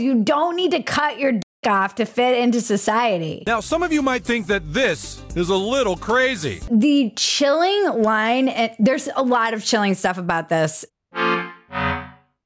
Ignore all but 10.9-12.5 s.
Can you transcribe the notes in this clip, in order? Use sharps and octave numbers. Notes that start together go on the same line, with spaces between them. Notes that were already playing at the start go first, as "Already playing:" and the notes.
F3 A#3 C#4 F4 A4
E2 C#3 F#3 B3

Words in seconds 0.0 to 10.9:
you don't need to cut your off to fit into society. Now, some of you might think that this is a little crazy. The chilling line, and eh, there's a lot of chilling stuff about this.